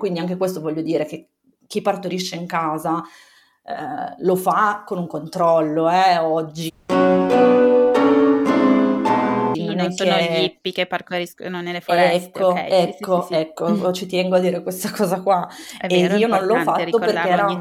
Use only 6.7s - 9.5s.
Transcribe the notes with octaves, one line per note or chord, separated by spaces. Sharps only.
F#3 C#4 F#4
B3 D4 B4
C#4 D4 A4 A#5
G#3 C4 D4 E4
C2 B2 G#3 A5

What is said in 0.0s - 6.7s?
Quindi anche questo voglio dire che chi partorisce in casa eh, lo fa con un controllo, eh, oggi.